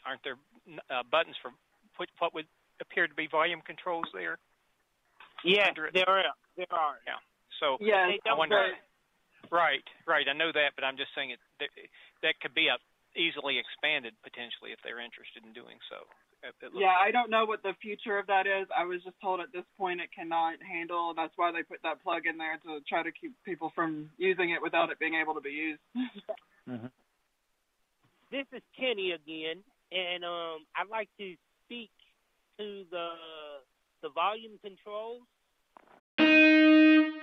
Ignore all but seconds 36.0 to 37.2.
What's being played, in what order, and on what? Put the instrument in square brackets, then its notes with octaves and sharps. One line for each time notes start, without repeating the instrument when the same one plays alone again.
[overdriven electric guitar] D#4